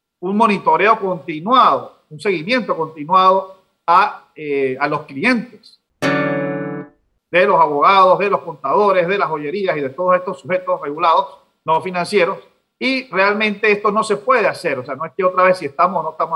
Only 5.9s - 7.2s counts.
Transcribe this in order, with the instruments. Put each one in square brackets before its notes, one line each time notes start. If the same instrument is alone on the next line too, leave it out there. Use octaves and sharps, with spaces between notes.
[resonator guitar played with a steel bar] D3 E3 F#3 C#4